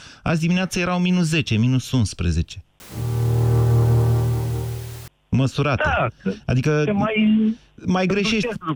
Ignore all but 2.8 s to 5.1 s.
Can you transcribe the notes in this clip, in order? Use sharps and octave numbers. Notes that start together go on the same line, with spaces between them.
D#2 A#2